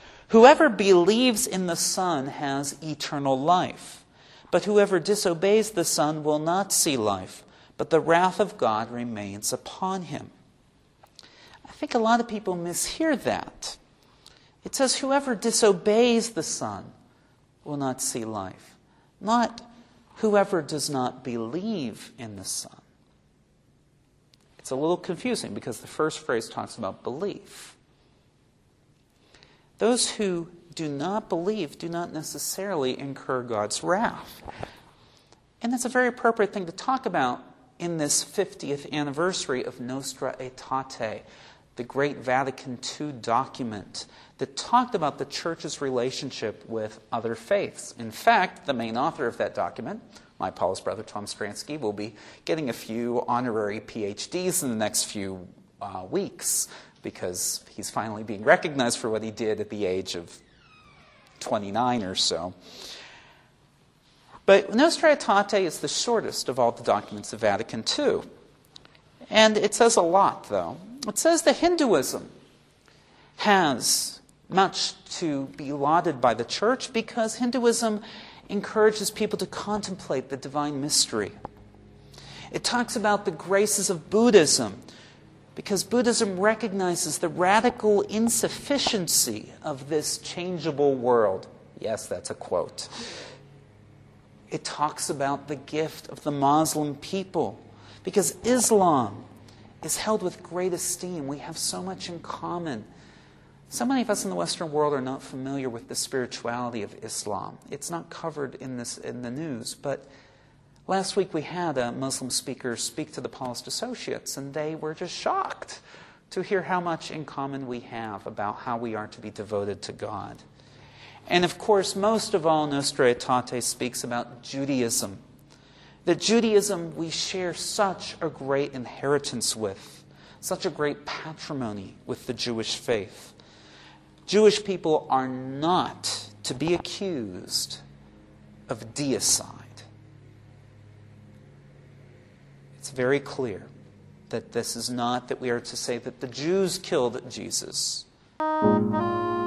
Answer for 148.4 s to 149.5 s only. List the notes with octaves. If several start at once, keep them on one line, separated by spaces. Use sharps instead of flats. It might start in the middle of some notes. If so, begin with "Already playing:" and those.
Already playing: D#4
A#1 G#2 G#3
D#4
F4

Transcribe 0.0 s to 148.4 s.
Whoever believes in the Son has eternal life, but whoever disobeys the Son will not see life, but the wrath of God remains upon him. I think a lot of people mishear that. It says, Whoever disobeys the Son will not see life, not whoever does not believe in the Son. It's a little confusing because the first phrase talks about belief. Those who do not believe do not necessarily incur God's wrath. And that's a very appropriate thing to talk about in this 50th anniversary of Nostra Aetate, the great Vatican II document that talked about the church's relationship with other faiths. In fact, the main author of that document, my Paulist brother Tom Stransky, will be getting a few honorary PhDs in the next few uh, weeks because he's finally being recognized for what he did at the age of 29 or so. But Nostra Aetate is the shortest of all the documents of Vatican II. And it says a lot, though. It says that Hinduism has much to be lauded by the church because Hinduism encourages people to contemplate the divine mystery. It talks about the graces of Buddhism because Buddhism recognizes the radical insufficiency of this changeable world. Yes, that's a quote. It talks about the gift of the Muslim people because Islam is held with great esteem. We have so much in common. So many of us in the Western world are not familiar with the spirituality of Islam. It's not covered in, this, in the news, but last week we had a Muslim speaker speak to the Paulist Associates, and they were just shocked to hear how much in common we have about how we are to be devoted to God. And of course, most of all, Nostra Aetate speaks about Judaism that Judaism we share such a great inheritance with, such a great patrimony with the Jewish faith. Jewish people are not to be accused of deicide. It's very clear that this is not that we are to say that the Jews killed Jesus.